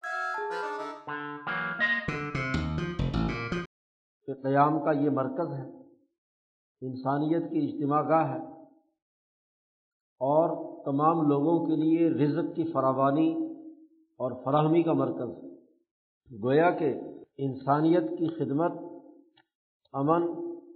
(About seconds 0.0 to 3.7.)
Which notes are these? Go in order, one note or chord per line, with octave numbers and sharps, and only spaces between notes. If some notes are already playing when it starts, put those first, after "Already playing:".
F#4 E5 F5 G#6
G#4 A5
F3 B4 F5
D4 D#4
D3 D#4 E4
D3
E3 F#3 A#3
A#3 D#5 C6
D3
C3
D#2
F3
F1
A1
A#2
F3